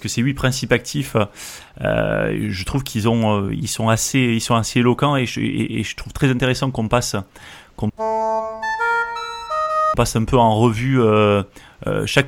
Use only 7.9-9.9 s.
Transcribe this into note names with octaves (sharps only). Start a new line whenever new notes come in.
A3
A5
A#4
E6
D#5
D#5